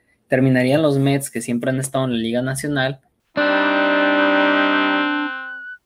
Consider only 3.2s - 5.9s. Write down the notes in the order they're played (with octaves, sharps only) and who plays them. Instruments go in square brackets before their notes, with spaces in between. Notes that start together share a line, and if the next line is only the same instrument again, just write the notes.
[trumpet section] G3 D#4 [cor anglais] C4 [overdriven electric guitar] D4 [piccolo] F#6